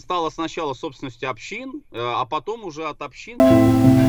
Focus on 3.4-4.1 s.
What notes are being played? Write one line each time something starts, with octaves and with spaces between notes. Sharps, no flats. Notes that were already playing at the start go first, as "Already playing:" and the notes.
Already playing: C4 E5
A2
A2
C3